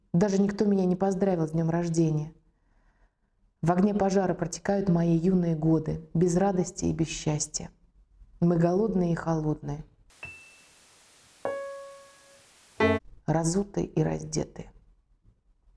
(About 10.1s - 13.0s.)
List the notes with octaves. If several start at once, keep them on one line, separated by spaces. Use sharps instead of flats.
E7
C#5
F#2 A3 A4